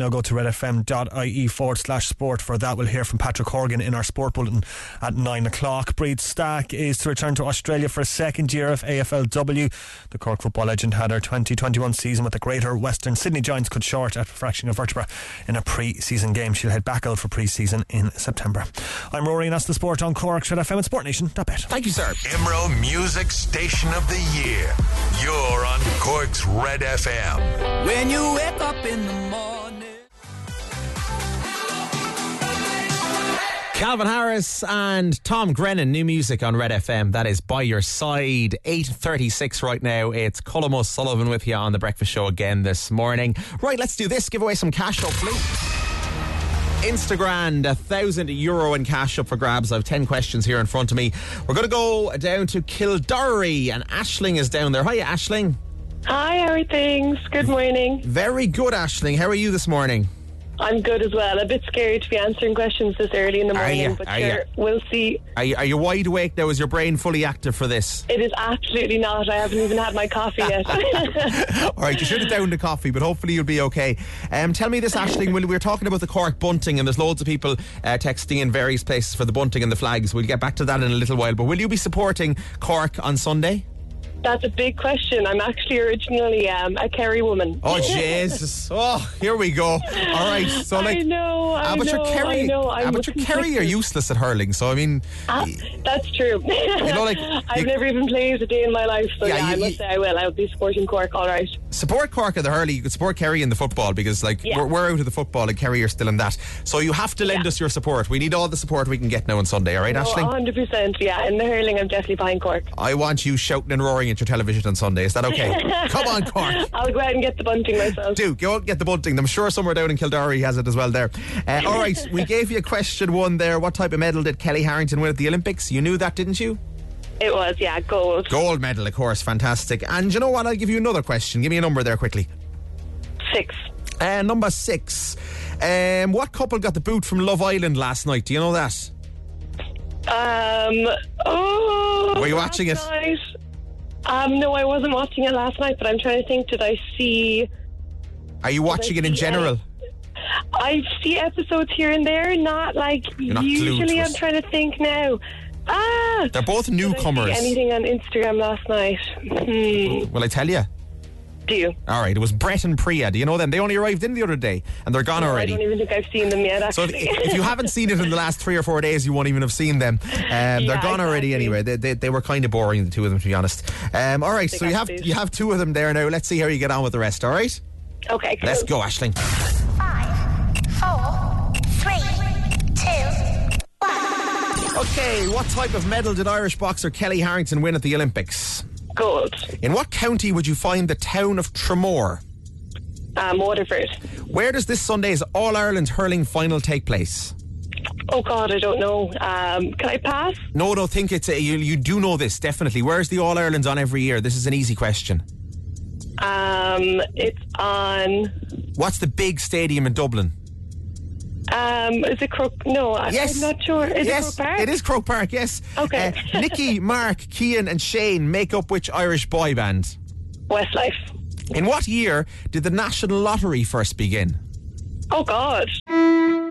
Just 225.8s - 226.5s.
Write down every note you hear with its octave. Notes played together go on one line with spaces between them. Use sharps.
E4